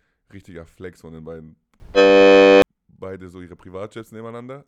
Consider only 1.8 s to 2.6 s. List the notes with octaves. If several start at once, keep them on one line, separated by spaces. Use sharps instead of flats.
G2